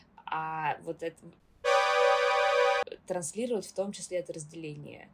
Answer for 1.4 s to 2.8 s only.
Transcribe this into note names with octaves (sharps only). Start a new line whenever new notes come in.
B4 C#5 D5 G5 D6 D#6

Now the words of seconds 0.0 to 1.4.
А вот это